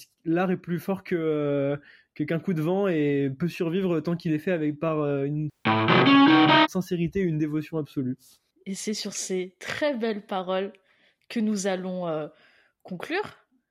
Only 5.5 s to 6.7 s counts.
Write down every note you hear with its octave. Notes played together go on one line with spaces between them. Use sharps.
A2
A2 C3 F3 F#3
C#4
C#3 D#4
D#4 E5 A#5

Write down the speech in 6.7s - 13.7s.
sincérité, une dévotion absolue. Et c'est sur ces très belles paroles que nous allons conclure.